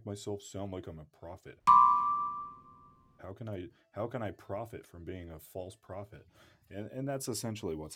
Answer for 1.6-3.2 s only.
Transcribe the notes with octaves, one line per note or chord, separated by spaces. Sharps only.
B5 C6 D6